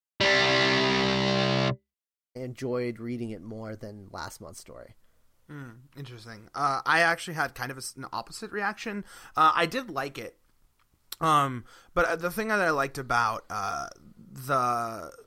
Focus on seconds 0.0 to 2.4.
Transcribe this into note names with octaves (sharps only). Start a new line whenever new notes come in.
C2 G3